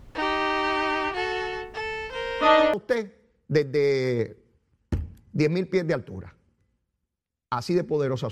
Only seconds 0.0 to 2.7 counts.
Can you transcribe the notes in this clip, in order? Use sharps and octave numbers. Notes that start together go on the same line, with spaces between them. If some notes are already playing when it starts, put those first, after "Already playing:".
D#4 G4
F#4 A4
A4
A#4 C5
D4 D#4 D#5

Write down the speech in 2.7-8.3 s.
usted desde 10 mil pies de altura. Así de poderosas